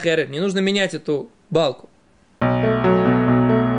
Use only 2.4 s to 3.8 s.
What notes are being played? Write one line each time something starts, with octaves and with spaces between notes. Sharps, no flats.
B1
A3
F#3
B2
B1
A3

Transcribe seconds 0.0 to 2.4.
Не нужно менять эту балку.